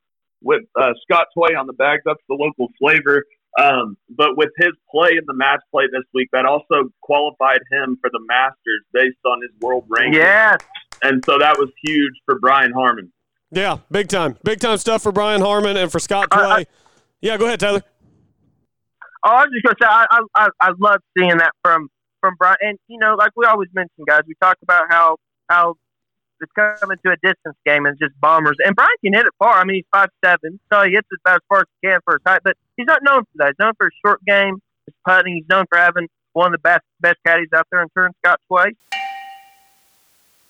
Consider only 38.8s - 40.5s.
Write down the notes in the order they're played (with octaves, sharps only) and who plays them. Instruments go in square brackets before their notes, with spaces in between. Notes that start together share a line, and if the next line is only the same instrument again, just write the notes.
[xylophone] G5 A#6 D7 F7 F#7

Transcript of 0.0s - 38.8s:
with uh, Scott Tway on the bag, that's the local flavor. Um, but with his play in the match play this week, that also qualified him for the Masters based on his world ranking. Yes. And so that was huge for Brian Harman. Yeah, big time. Big time stuff for Brian Harman and for Scott Tway. I, I, yeah, go ahead, Taylor. Oh, I was just gonna say I, I I love seeing that from from Brian, and you know, like we always mention, guys, we talk about how how it's coming to a distance game and just bombers. And Brian can hit it far. I mean, he's five seven, so he hits it about as far as he can for a tight. But he's not known for that. He's known for his short game, his putting. He's known for having one of the best best caddies out there in turn, Scott Tway.